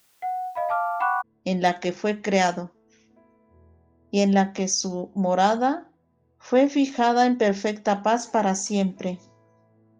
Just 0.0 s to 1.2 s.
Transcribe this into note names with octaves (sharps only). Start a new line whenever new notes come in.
F#5
D#5 F5 B5
F5 A5 D6 F6
F#5 G5 B5 C#6 D6 F#6